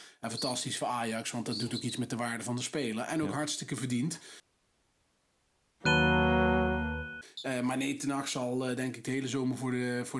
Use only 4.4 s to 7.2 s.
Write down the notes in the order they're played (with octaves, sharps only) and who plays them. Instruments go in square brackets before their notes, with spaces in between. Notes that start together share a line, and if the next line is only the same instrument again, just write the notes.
[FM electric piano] D#2 B4 A5 [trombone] F#3 [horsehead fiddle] A#3 [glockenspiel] F#6 D#7 G7